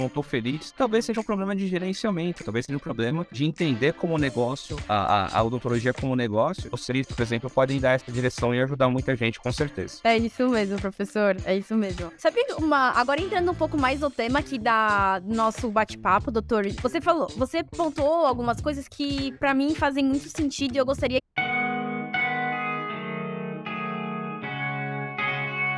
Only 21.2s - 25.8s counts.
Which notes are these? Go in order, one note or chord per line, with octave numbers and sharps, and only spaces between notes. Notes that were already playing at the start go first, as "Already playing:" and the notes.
D#3 G#3 B3 F#5
D#3 G#3 B3 F#5
G#4
D#3 F#3 A3
D#3 F#3 A3 G#4
C#3 G#3 C#4 F#4
C#3 G#3 C#4 G#4
F#4
F#4